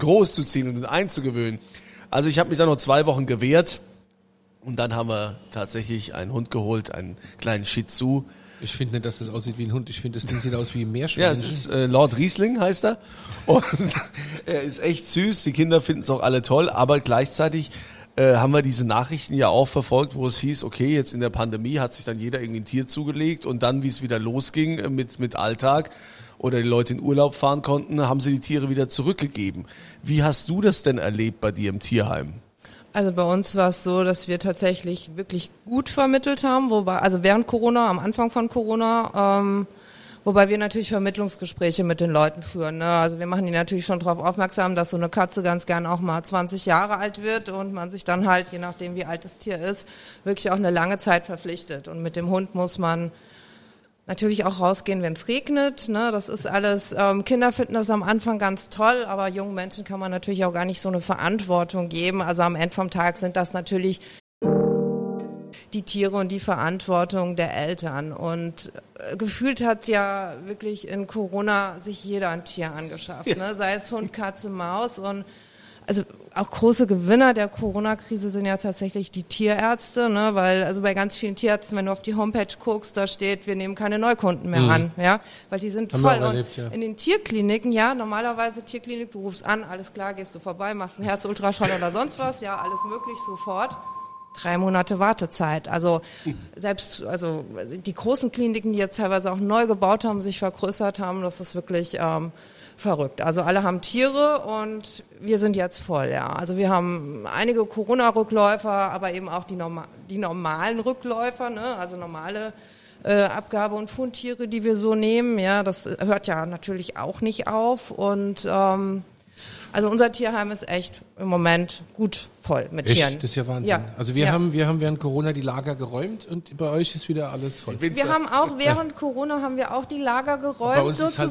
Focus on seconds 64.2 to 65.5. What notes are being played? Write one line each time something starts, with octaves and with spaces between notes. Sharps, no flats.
D#3 G3 A#3 B3 A4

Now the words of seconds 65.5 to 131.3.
die Tiere und die Verantwortung der Eltern. Und äh, gefühlt hat ja wirklich in Corona sich jeder ein Tier angeschafft, ne? sei es Hund, Katze, Maus und also auch große Gewinner der Corona-Krise sind ja tatsächlich die Tierärzte, ne? weil also bei ganz vielen Tierärzten, wenn du auf die Homepage guckst, da steht, wir nehmen keine Neukunden mehr an, ja, weil die sind Mhm. Haben voll. erlebt, ja. in den Tierkliniken, ja, normalerweise Tierklinik, du rufst an, alles klar, gehst du vorbei, machst einen Herzultraschall oder sonst was, ja, alles möglich, sofort. drei Monate Wartezeit. Also selbst also die großen Kliniken, die jetzt teilweise auch neu gebaut haben, sich vergrößert haben, das ist wirklich ähm, verrückt. Also alle haben Tiere und wir sind jetzt voll, ja. Also wir haben einige Corona-Rückläufer, aber eben auch die, norma die normalen Rückläufer, ne? also normale äh, Abgabe- und Fundtiere, die wir so nehmen. Ja, das hört ja natürlich auch nicht auf und ähm, also unser Tierheim ist echt im Moment gut voll mit Echt? Tieren. Das ist ja Wahnsinn. Ja. Also wir Ja. haben, wir haben während Corona die Lager geräumt und bei euch ist wieder alles voll. Wir haben auch während Corona haben wir auch die Lager geräumt Bei uns ist halt